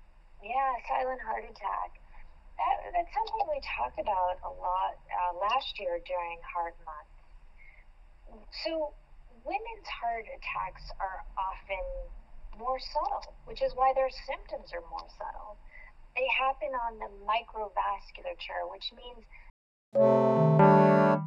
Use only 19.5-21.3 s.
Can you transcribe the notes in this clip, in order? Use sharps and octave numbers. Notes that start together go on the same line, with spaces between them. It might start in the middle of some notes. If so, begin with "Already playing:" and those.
C3 A3 C#5
D#3
G3 A3 D4 C#5 A5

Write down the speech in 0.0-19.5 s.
Yeah, silent heart attack. That, that's something we talked about a lot uh, last year during Heart Month. So, women's heart attacks are often more subtle, which is why their symptoms are more subtle. They happen on the microvasculature, which means